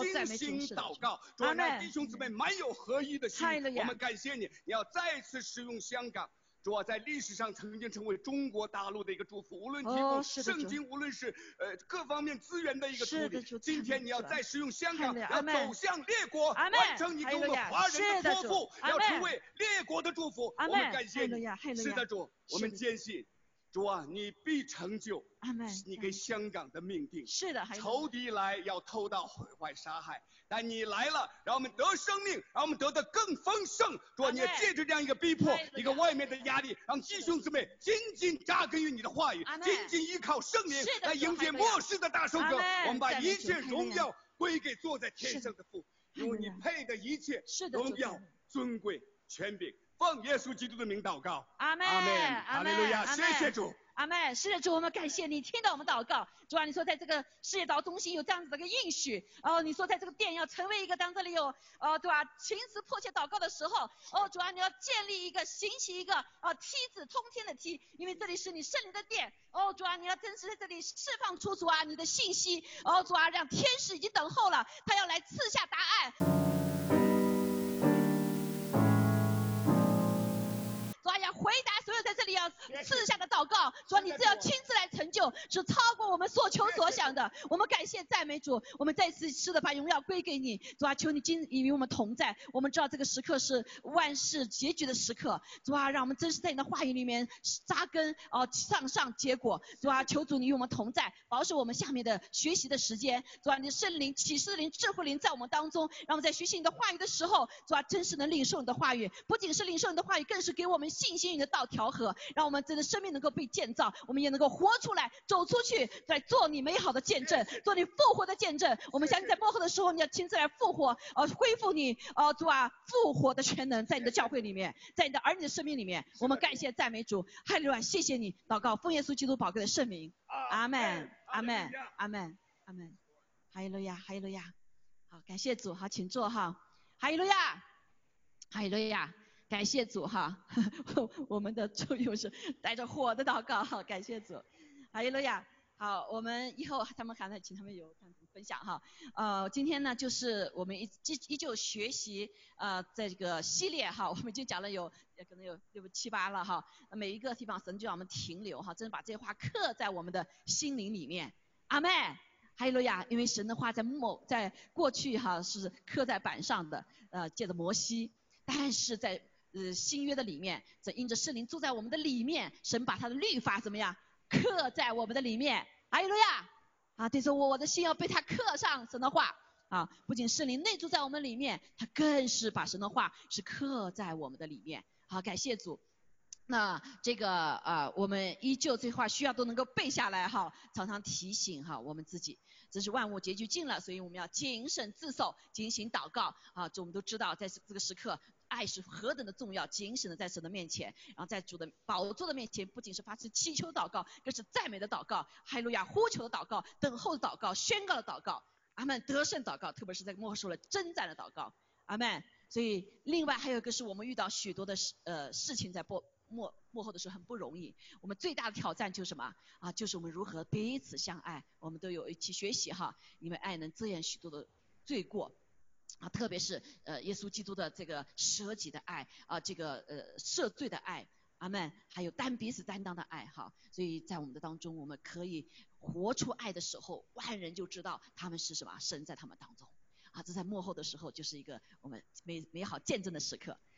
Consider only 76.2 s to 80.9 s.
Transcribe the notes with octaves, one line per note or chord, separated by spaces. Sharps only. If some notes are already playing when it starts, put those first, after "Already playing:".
Already playing: F#2 D3 F3
G3 B3 D#4
D#3 G3 A#3 D4
A2 E3 G#3 C#4
A#2 F3 G#3 C4 D#4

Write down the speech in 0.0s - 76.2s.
精心祷告，主让弟兄姊妹满有合一的心。我们感谢你，你要再次使用香港。主啊，在历史上曾经成为中国大陆的一个祝福，无论提供圣经，无论是呃各方面资源的一个处理。今天你要再使用香港，要走向列国，完成你给我们华人的托付，要成为列国的祝福。我们感谢你，是的主，我们坚信。主啊，你必成就你给香港的命定。是的，仇敌来要偷盗、毁坏、杀害，但你来了，让我们得生命，让我们得的更丰盛。主啊，你也借着这样一个逼迫，一个外面的压力，让弟兄姊妹紧紧扎根于你的话语，紧紧依靠圣灵，来迎接末世的大收割。我们把一切荣耀归给坐在天上的父，因为你配的一切荣耀、尊贵、权柄。奉耶稣基督的名祷告，阿门，阿门，哈利路亚，谢谢主。阿妹，是的主，我们感谢你听到我们祷告。主啊，你说在这个世界岛中心有这样子的一个应许，哦，你说在这个殿要成为一个当这里有，哦，对吧？情思迫切祷告的时候，哦，主啊，你要建立一个，行起一个，哦，梯子通天的梯，因为这里是你圣灵的殿。哦，主啊，你要真实在这里释放出主啊你的信息。哦，主啊，让天使已经等候了，他要来赐下答案。